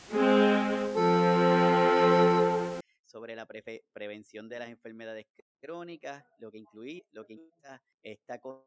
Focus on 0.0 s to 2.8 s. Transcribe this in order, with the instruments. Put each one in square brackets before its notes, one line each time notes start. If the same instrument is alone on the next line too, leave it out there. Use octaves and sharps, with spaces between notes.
[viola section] G#3 C4
[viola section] F3 C4 [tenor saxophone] A4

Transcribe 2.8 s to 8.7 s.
sobre la prevención de las enfermedades crónicas, lo que incluye, lo que incluye esta